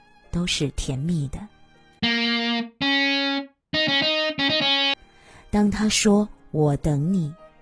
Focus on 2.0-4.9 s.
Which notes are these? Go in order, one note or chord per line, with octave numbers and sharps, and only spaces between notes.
A#3
C#4
D#4
C#4
D#4
C#4
D#4
C#4